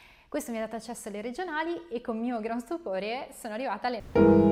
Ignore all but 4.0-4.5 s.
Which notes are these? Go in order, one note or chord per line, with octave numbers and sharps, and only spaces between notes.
G2 E3 G#3 A#4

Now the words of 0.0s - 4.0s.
Questo mi ha dato accesso alle regionali e con mio gran stupore sono arrivata alle